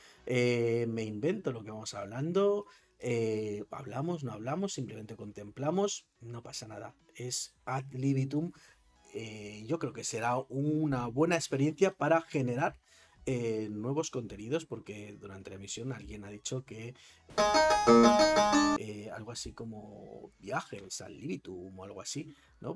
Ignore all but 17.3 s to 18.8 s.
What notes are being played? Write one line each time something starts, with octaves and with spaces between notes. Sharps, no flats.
G#3
D#4
G#4
A#2
G#3
D#4
G#3
D4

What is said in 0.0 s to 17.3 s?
Eh, me invento lo que vamos hablando, eh, hablamos, no hablamos, simplemente contemplamos, no pasa nada. Es ad libitum. Eh, yo creo que será una buena experiencia para generar eh, nuevos contenidos porque durante la emisión alguien ha dicho que